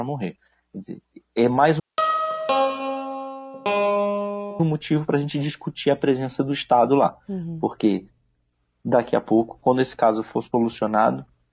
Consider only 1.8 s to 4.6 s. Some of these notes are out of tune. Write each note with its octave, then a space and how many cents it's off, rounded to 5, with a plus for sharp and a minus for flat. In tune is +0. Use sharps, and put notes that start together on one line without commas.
D#5 +30
C4 +45
G#3 -35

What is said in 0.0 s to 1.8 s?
morrer. Dizer, é mais